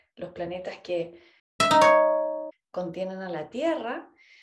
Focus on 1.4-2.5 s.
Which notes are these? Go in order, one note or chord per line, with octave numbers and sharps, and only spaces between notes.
E5
D#4
C#5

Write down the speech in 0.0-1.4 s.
los planetas que